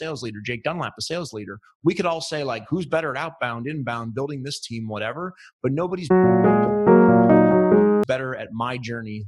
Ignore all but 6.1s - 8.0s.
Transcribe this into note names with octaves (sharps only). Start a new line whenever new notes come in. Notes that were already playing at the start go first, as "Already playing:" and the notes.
Already playing: F#3 F#4
A#2
G#3 G#4
G#3
F#3 A#3 A#4
A#2
F#3 D#4
F#3
G#3